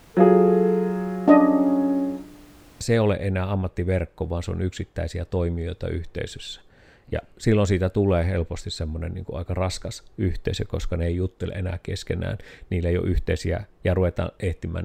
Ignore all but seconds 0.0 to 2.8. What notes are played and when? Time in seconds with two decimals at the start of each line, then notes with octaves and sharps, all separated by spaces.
0.17 F#3 F4 G#4 A4
1.28 C#4 D4 D#5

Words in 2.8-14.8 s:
se ole enää ammattiverkko, vaan se on yksittäisiä toimijoita yhteisössä. Ja silloin siitä tulee helposti semmoinen niin kuin aika raskas yhteisö, koska ne ei juttele enää keskenään, niillä ei ole yhteisiä ja ruvetaan ehtimään